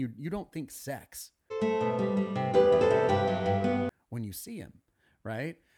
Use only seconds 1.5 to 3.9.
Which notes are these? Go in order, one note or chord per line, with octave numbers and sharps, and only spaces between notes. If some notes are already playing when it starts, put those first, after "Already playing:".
Already playing: A4 C5
A3
B2
G3
G3
C3
E2 G4 B4
E2
A4 C5
C3
G2 G4 B4
F#3
G2
B3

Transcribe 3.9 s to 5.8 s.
when you see him, right?